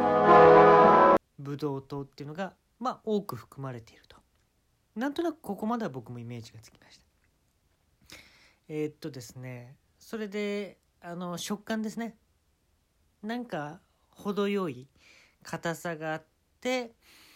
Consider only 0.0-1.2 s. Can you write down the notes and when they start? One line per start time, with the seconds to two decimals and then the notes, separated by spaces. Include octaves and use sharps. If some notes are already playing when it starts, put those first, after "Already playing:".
Already playing: G#2 E3 G#3 B3
0.27 F4
0.53 E4
0.66 E4
0.79 G#2 D#3 F#3 A3